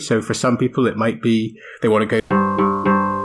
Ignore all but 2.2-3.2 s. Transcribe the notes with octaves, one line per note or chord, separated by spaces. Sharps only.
G2 C5
G2
G2 C5